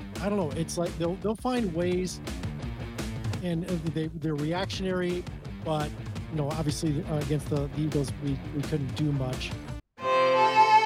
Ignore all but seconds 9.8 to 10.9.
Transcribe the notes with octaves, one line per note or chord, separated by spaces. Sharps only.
C3 F3 C4 C5
A4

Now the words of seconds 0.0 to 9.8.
I don't know. It's like they'll they'll find ways, and they they're reactionary, but you know, obviously uh, against the, the Eagles, we we couldn't do much.